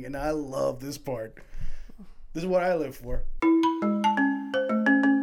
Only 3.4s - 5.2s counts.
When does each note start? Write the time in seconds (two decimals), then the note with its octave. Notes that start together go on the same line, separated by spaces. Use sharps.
3.42 E4
3.63 B5
3.82 G#3
4.04 A5
4.17 C#4
4.54 C5
4.69 A3
4.86 C#4
5.03 C#4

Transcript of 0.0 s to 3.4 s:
and I love this part. This is what I live for.